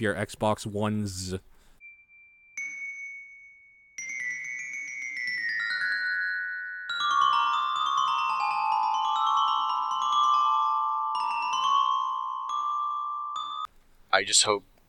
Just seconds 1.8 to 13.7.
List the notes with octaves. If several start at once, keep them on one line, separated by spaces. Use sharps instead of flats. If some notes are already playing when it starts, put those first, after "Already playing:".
Already playing: D7
C#7
C7
C#7
B6
C7
C#7
D7
C#7
C7
C7
B6
B6
A#6
A6
F6
F#6
G#6
F#6
F6
D6
C#6
C6
A#5
D#6
D#6
C#6
C6
A#5
A#5
A5
G#5
A5
B5
B5
C6
D6
E6
C#6
C6
B5
B5
C6
D6
D6
C6
A5
B5
A#5
A#5
B5
C6
C#6
D6
D#6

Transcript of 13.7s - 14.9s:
I just hope